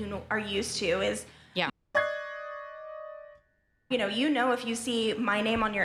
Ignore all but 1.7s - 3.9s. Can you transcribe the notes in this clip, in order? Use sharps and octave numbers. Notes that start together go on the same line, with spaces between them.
D5 D#5 C#6 F#6 G#6 C7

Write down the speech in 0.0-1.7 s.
you know are used to. Is Yeah.